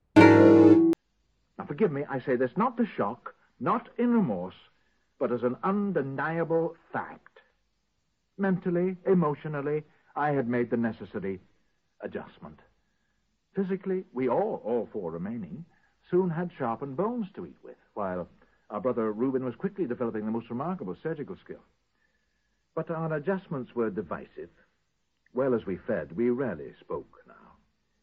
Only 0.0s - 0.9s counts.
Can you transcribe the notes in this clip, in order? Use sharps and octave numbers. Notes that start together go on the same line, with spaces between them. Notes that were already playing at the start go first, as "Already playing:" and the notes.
G#2 E3 F#3 D4 A#4